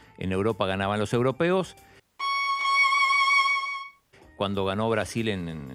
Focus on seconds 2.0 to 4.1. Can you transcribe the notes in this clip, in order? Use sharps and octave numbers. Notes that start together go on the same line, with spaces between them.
C#6
C#6